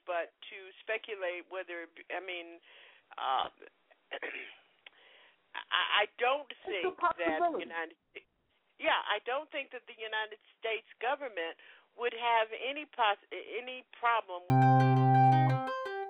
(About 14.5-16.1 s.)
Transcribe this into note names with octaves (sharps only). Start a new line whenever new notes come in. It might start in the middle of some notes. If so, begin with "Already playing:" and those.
Already playing: C3 G5
C5
G4
G4
G5
D#4
C4
C5
G4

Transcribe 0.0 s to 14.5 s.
but to speculate whether I mean. Uh, I, I don't think that the United yeah, I don't think that the United States government would have any pos- any problem